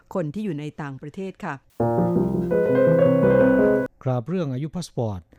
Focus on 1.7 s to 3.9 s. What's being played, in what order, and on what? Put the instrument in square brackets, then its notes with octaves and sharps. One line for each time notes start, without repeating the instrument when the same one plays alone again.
[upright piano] A#2
F3
C2
F3
[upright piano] G#3 [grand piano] B4
[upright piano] C3 [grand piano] B4
[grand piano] C5
[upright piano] E3
[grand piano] C#5
[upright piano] C3
[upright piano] C2 [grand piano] B4
[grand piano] C5
[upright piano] C3 [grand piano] B4
[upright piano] G#3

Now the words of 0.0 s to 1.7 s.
คนที่อยู่ในต่างประเทศค่ะ